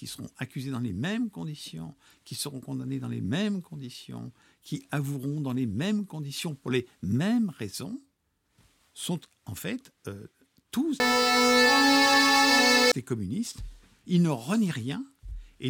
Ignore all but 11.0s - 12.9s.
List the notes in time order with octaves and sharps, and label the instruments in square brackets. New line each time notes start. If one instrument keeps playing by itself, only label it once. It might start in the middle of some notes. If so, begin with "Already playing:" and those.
Already playing: [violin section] B3 [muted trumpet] A4
[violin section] C#4
B3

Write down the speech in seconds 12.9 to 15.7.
des communistes. Ils ne renient rien, et